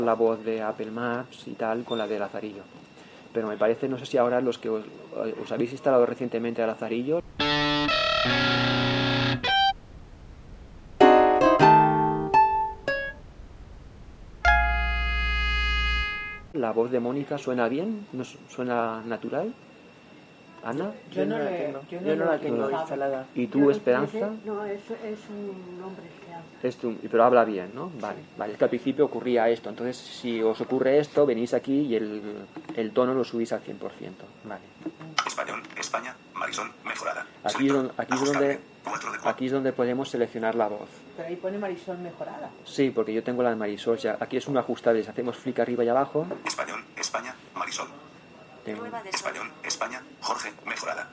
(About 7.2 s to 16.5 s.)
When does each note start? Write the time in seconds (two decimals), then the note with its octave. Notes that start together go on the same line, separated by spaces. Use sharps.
7.40 D4 A4
7.88 D#5 E5
8.25 B2 C#4
9.44 B4 G5
11.00 C4 D4 D#4 F#4 G#4
11.41 D#4 E4 C5
11.59 D#3 A3 G4 A5
12.34 A5
12.88 C#5
14.45 A#1 G#4 F5 G#5